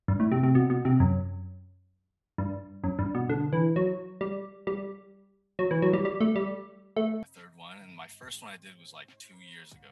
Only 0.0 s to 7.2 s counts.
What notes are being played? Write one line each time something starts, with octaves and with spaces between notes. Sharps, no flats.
G2
A2
C3
C3
B2
B2
C3
F#2
G2
F#2
G2
B2
D3
E3
F#3
G3
G3
F#3
E3
F#3
G3
G3
A3
G3
A3